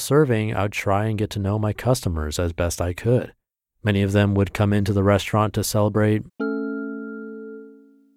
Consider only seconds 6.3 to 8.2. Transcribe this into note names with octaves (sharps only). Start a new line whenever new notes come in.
A3 C#4 A4 F6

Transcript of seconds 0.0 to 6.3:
serving, I would try and get to know my customers as best I could. Many of them would come into the restaurant to celebrate